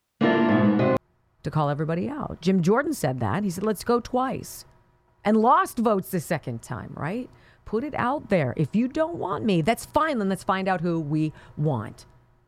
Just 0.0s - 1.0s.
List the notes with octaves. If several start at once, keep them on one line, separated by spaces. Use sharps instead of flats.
A#3 B3 D4 E4 F4 A#4
G#2 B2
B3
C3 F#4 C5 D#5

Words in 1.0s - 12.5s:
To call everybody out. Jim Jordan said that. He said, let's go twice. And lost votes the second time, right? Put it out there. If you don't want me, that's fine. Then let's find out who we want.